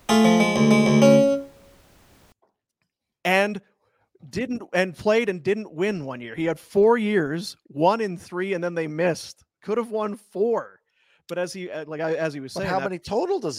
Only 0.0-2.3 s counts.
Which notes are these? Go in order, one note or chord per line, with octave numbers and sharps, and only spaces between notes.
A3 F4 G#4
F3
G#3
D2
G#3
D2
C#4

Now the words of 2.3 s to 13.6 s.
and didn't and played and didn't win one year. He had four years, one in three, and then they missed. Could have won four, but as he uh, like as he was But saying, how that- many total does